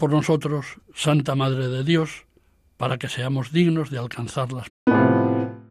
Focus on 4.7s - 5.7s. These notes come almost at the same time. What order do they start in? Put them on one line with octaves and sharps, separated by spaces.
B3 A2 C3 F3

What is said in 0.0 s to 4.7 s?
por nosotros, Santa Madre de Dios, para que seamos dignos de alcanzar las